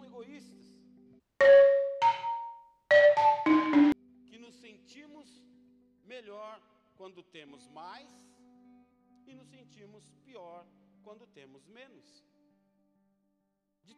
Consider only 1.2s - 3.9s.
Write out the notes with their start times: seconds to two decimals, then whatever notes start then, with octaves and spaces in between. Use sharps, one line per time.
1.41 C#5
2.02 A#5
2.91 D5
3.17 A5
3.46 D#4
3.73 D4